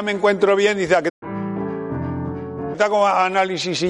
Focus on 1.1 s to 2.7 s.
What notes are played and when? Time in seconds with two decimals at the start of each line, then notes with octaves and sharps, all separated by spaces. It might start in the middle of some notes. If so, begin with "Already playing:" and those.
1.22 A2 E3 G3
1.56 E3 A3 C#4 E4 G4
1.89 F2 C3 E3 A3 D4
2.23 F#3 A3 C#4
2.56 D3 F#3 A3 C#4 F4